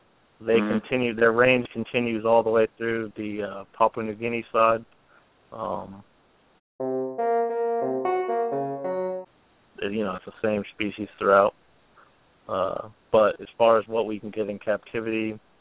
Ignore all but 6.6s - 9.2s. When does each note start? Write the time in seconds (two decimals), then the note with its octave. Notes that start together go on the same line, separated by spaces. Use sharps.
6.80 C3
7.18 A#3
7.50 A#3
7.82 C3
8.05 F#4
8.29 A#3
8.52 C#3
8.84 F#3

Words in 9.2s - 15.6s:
you know, it's the same species throughout. Uh, but as far as what we can get in captivity,